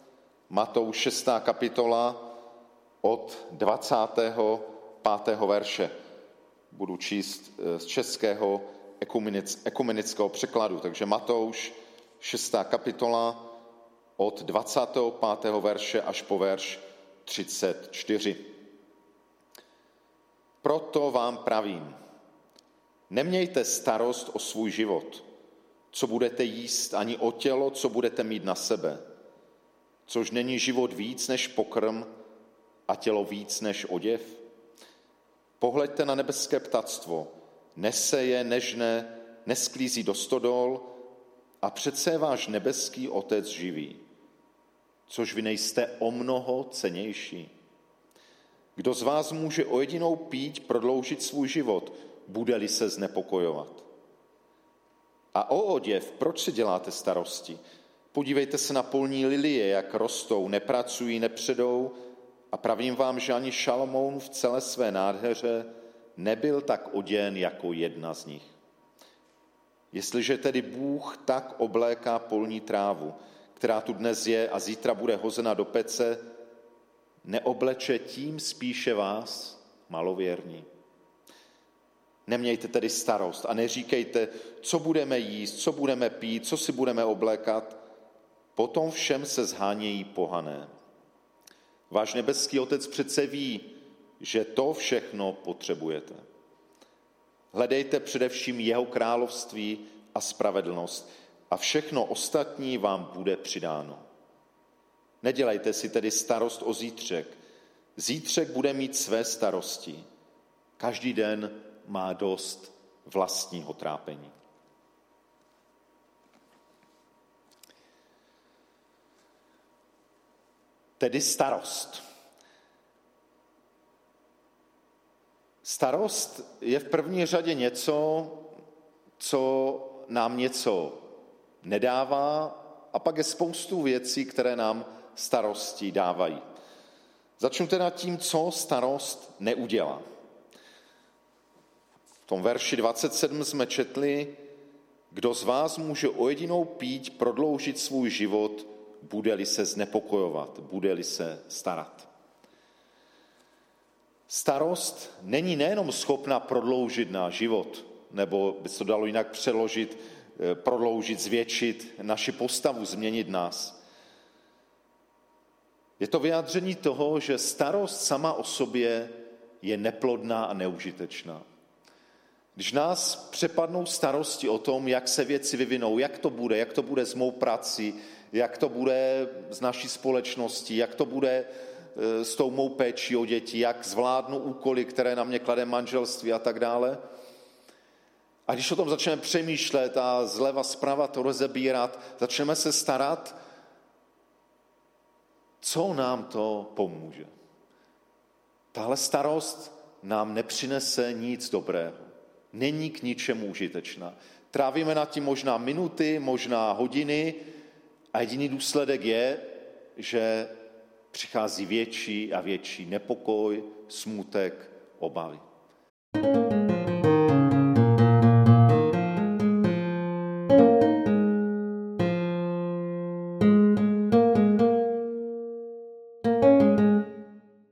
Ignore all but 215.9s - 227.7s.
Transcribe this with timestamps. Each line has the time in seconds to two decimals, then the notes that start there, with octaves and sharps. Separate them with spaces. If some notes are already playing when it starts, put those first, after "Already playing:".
216.14 D#4
216.23 C#4
216.34 A#3
216.51 G#3
216.69 F3
216.87 F3
217.04 D#3
217.28 C#3
217.51 C#3
217.76 A#2
217.98 A#2
218.22 A#2
218.46 A#2
218.69 D#3
218.93 F3
219.17 G#3
219.40 G#3
219.64 F3
220.50 C#4
220.58 A#3
220.81 D#4
221.06 G#3
221.99 F3
223.41 G#3
223.77 G#3
224.12 A#3
224.35 G#3
224.59 A#3
226.24 A#3
226.42 C#4
226.60 G#3
226.78 G#3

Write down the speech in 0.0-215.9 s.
Matouš šestá kapitola od 25. verše. Budu číst eh, z českého ekumenického překladu. Takže Matouš šestá kapitola od 25. verše až po verš 34. Proto vám pravím, nemějte starost o svůj život, co budete jíst, ani o tělo, co budete mít na sebe, což není život víc než pokrm a tělo víc než oděv. Pohleďte na nebeské ptactvo, nese je nežné, nesklízí do stodol a přece je váš nebeský otec živý což vy nejste o mnoho cenější. Kdo z vás může o jedinou pít prodloužit svůj život, bude-li se znepokojovat? A o oděv, proč si děláte starosti? Podívejte se na polní lilie, jak rostou, nepracují, nepředou a pravím vám, že ani Šalomoun v celé své nádheře nebyl tak oděn jako jedna z nich. Jestliže tedy Bůh tak obléká polní trávu, která tu dnes je a zítra bude hozena do pece, neobleče tím spíše vás, malověrní. Nemějte tedy starost a neříkejte, co budeme jíst, co budeme pít, co si budeme oblékat. Potom všem se zhánějí pohané. Váš nebeský otec přece ví, že to všechno potřebujete. Hledejte především jeho království a spravedlnost a všechno ostatní vám bude přidáno. Nedělejte si tedy starost o zítřek. Zítřek bude mít své starosti. Každý den má dost vlastního trápení. Tedy starost. Starost je v první řadě něco, co nám něco nedává a pak je spoustu věcí, které nám starosti dávají. Začnu teda tím, co starost neudělá. V tom verši 27 jsme četli, kdo z vás může o jedinou píť prodloužit svůj život, bude-li se znepokojovat, bude-li se starat. Starost není nejenom schopna prodloužit náš život, nebo by se to dalo jinak přeložit, eh, prodloužit, zvětšit naši postavu, změnit nás. Je to vyjádření toho, že starost sama o sobě je neplodná a neužitečná. Když nás přepadnou starosti o tom, jak se věci vyvinou, jak to bude, jak to bude s mou prací, jak to bude s naší společností, jak to bude e, s tou mou péčí o děti, jak zvládnu úkoly, které na mě klade manželství a tak dále. A když o tom začneme přemýšlet a zleva zprava to rozebírat, začneme se starat, co nám to pomůže. Tahle starost nám nepřinese nic dobrého. Není k ničemu užitečná. Trávíme nad tím možná minuty, možná hodiny a jediný důsledek je, že přichází větší a větší nepokoj, smutek, obavy.